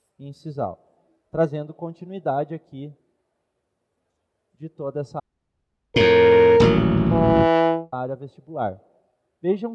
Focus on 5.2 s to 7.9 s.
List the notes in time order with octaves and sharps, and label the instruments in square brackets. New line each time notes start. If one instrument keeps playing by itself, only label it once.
[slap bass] F2 A2 [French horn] A#4
[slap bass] D#1 A1 F#3
[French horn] E3